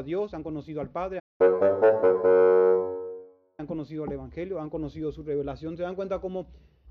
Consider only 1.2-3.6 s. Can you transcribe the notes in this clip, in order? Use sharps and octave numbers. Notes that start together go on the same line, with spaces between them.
F#2
G2
A2
F#2
F#2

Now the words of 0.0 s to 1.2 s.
a Dios, han conocido al Padre,